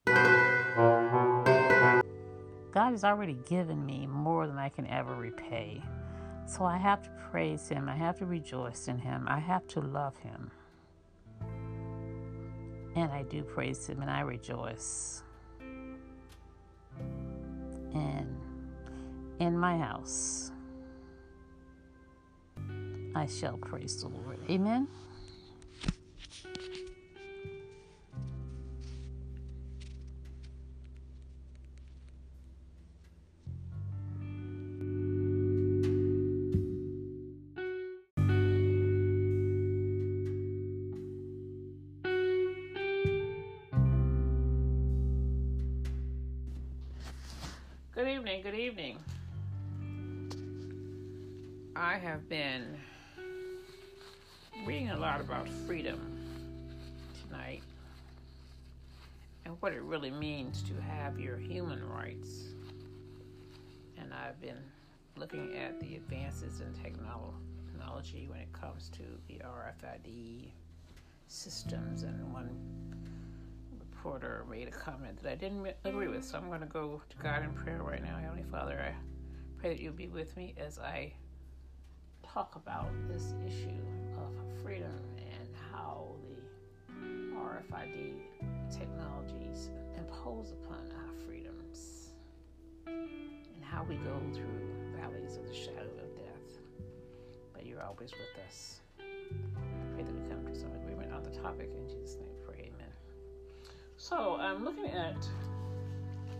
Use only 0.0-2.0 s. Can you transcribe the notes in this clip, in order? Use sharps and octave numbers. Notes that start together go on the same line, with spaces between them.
B2 B4
C5
B4
A#2
B2
C3 C5
B4
B2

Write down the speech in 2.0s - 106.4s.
God has already given me more than I can ever repay. So I have to praise Him. I have to rejoice in Him. I have to love Him. And I do praise Him and I rejoice. And in my house, I shall praise the Lord. Amen. Looking at the advances in technology when it comes to the RFID systems and one reporter made a comment that I didn't agree with, so I'm going to go to God in prayer right now. Heavenly Father, I pray that you'll be with me as I talk about this issue of freedom and how the RFID technologies impose upon our freedoms and how we go through valleys of the shadow of death. But you're always with us. I pray that we come to some agreement on the topic. In Jesus' name, pray. Amen. So I'm looking at